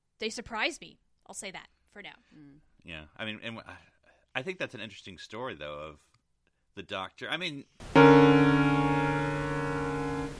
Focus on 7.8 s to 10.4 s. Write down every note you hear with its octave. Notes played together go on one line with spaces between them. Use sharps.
D3 C#4 A#4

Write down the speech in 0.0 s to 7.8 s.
they surprised me. I'll say that for now. Mm. Yeah, I mean, and I- I think that's an interesting story, though, of the Doctor. I mean,